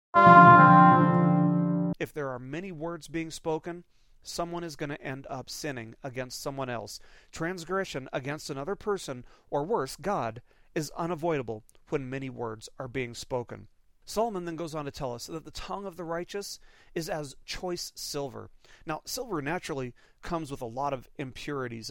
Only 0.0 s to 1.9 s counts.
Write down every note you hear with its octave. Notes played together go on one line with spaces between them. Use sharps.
G3 F4
F3
D3
F3
C4
F3
D3